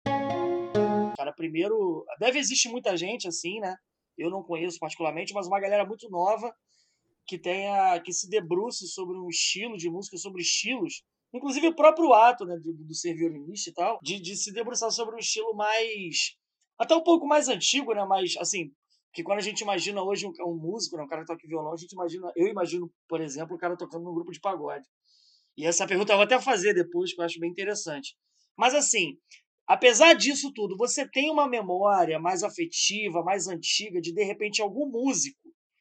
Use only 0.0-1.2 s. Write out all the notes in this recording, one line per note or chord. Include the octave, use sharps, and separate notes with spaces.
C#4
F4
G#3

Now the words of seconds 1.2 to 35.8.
cara. Primeiro, deve existir muita gente assim, né? Eu não conheço particularmente, mas uma galera muito nova que tenha que se debruce sobre um estilo de música, sobre estilos Inclusive o próprio ato né, do, do ser violinista e tal, de, de se debruçar sobre um estilo mais. até um pouco mais antigo, né? Mas, assim, que quando a gente imagina hoje um, um músico, né, um cara que toca violão, a gente imagina. Eu imagino, por exemplo, o cara tocando num grupo de pagode. E essa pergunta eu vou até fazer depois, que eu acho bem interessante. Mas, assim, apesar disso tudo, você tem uma memória mais afetiva, mais antiga, de de repente algum músico,